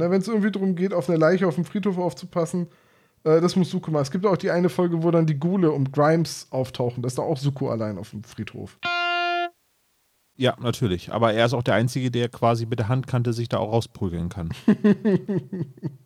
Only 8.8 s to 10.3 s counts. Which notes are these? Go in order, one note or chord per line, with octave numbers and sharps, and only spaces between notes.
F4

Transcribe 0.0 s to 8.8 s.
Ne? Wenn es irgendwie darum geht, auf eine Leiche auf dem Friedhof aufzupassen, äh, das muss Suko machen. Es gibt auch die eine Folge, wo dann die Gule und Grimes auftauchen. Das ist da auch Suko allein auf dem Friedhof.